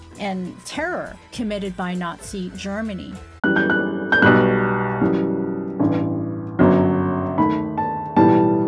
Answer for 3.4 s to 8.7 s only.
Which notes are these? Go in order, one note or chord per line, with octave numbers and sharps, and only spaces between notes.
F#2 E3 G3 F#6
G6
F#6
G6
B1 B2 G3 F#6
F#2 E3 G3
A1 G2 E3
G1 F#2 F#3
D#2 D#3 A3 B5
A5
B1 A2 E3 G3 A5